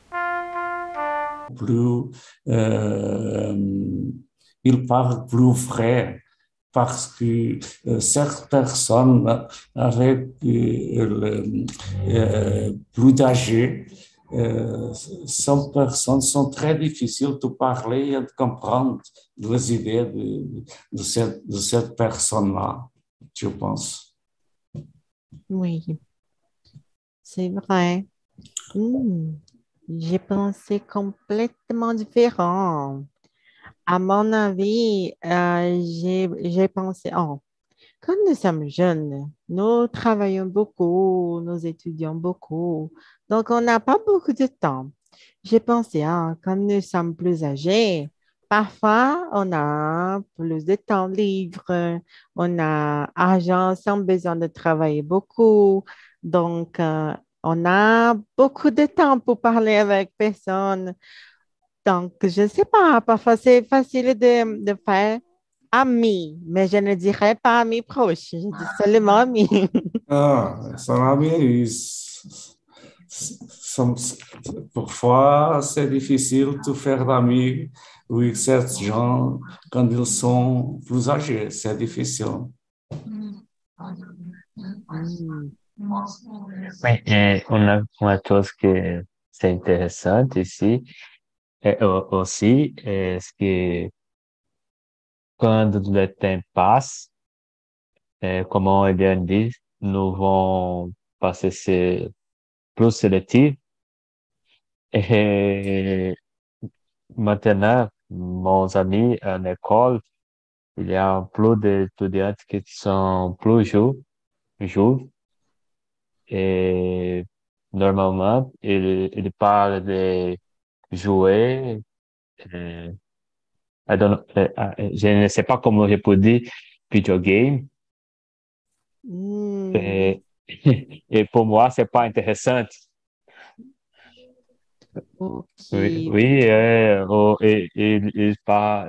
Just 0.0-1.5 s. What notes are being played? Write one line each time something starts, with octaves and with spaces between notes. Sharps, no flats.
F4
F4
D4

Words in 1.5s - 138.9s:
plus, euh, ils parlent plus vrai parce que euh, certaines personnes avec euh, le, euh, plus d'âgés, euh, ces personnes sont très difficiles de parler et de comprendre les idées de, de cette, cette personne-là, je pense. Oui, c'est vrai. Hmm. J'ai pensé complètement différent. À mon avis, euh, j'ai, pensé, oh, quand nous sommes jeunes, nous travaillons beaucoup, nous étudions beaucoup, donc on n'a pas beaucoup de temps. J'ai pensé, ah, quand nous sommes plus âgés, parfois on a plus de temps libre, on a argent sans besoin de travailler beaucoup, donc euh, on a beaucoup de temps pour parler avec personne. Donc, je ne sais pas, parfois c'est facile de, de faire amis, mais je ne dirais pas amis proches, je dis seulement amis. Ah, son ami, ils sont- parfois c'est difficile de faire d'amis avec certains gens quand ils sont plus âgés, c'est difficile. Bem, é, uma, uma coisa que é interessante ici, é, au- aussi, est ce que quand le temps passe, et comme on a bien dit, nous vont passer c'est plus sélectif. Et maintenant, mon ami en école, il y a plus d'étudiants qui sont plus jeunes, jeunes. Et normalement, il, il parle de jouer. euh, I don't know, euh, je ne sais pas comment je peux dire video game. Hmm. Et, et pour moi, c'est pas intéressant. Oui, oui euh, oh, et, et,